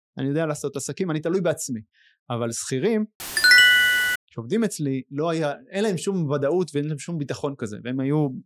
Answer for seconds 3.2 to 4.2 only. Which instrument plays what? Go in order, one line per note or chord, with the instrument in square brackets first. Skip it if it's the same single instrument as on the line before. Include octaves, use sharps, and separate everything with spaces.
[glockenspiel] A6
F#6
B6
F#7